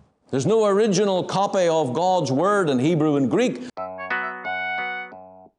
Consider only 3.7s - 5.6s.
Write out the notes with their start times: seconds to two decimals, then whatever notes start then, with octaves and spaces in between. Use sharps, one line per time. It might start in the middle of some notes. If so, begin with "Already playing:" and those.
3.77 F#2 E5
3.99 C#5
4.10 F#3 B3 F#4 B4
4.22 E5
4.44 F#2 F#5
4.78 F#3 B3 F#4 B4
5.12 F#2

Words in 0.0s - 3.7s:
There's no original copy of God's Word in Hebrew and Greek.